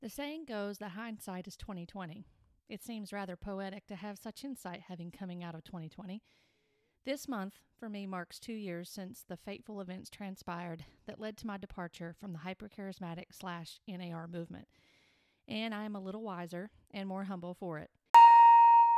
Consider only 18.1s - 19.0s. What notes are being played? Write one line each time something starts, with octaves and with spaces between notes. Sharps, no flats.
A#5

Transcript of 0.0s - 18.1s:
The saying goes that hindsight is 2020. It seems rather poetic to have such insight having coming out of 2020. This month, for me, marks two years since the fateful events transpired that led to my departure from the hypercharismatic slash NAR movement. And I am a little wiser and more humble for it.